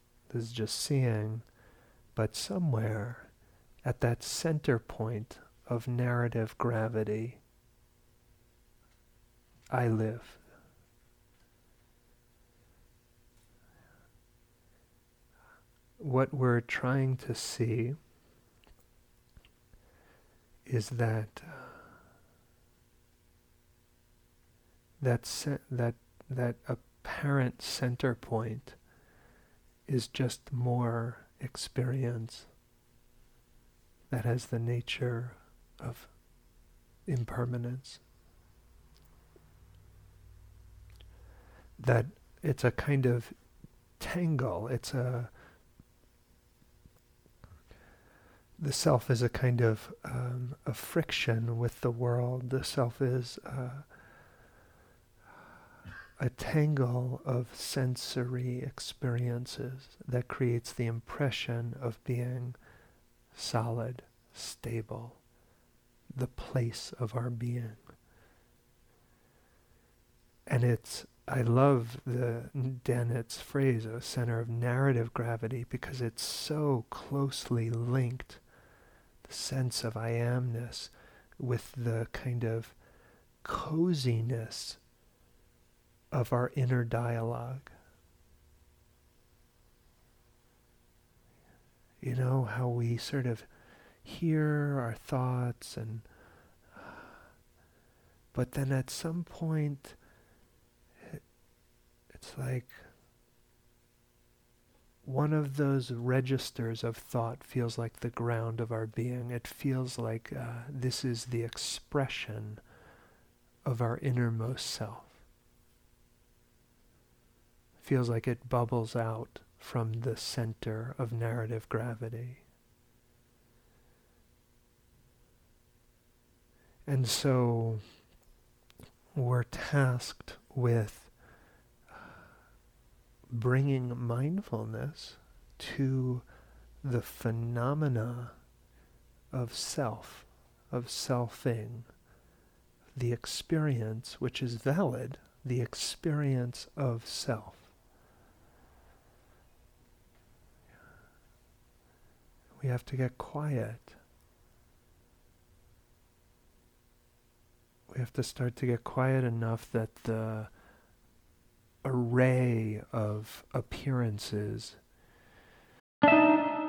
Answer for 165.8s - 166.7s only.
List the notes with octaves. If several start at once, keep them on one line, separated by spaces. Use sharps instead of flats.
D4 D#4 E5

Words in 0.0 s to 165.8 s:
this is just seeing. But somewhere at that center point of narrative gravity, I live. What we're trying to see is that uh, that se- that that apparent center point is just more experience that has the nature of impermanence. That it's a kind of tangle, it's a the self is a kind of um, a friction with the world. The self is uh, a tangle of sensory experiences that creates the impression of being solid, stable, the place of our being. And it's, I love the Dennett's phrase, a center of narrative gravity, because it's so closely linked, the sense of I amness, with the kind of coziness of our inner dialogue. You know, how we sort of hear our thoughts and but then at some point it, it's like one of those registers of thought feels like the ground of our being. It feels like uh, this is the expression of our innermost self feels like it bubbles out from the center of narrative gravity. And so we're tasked with bringing mindfulness to the phenomena of self, of selfing, the experience which is valid, the experience of self. We have to get quiet. We have to start to get quiet enough that the array of appearances